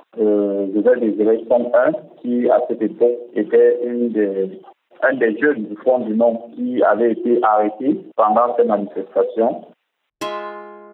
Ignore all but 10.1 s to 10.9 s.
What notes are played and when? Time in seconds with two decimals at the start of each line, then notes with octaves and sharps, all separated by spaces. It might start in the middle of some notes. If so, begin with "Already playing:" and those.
10.21 G#3 F4 E5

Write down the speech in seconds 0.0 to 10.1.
euh, je vais désirer qui, à cette époque, était une des, un des jeunes du Front du Nord qui avait été arrêté pendant ces manifestations,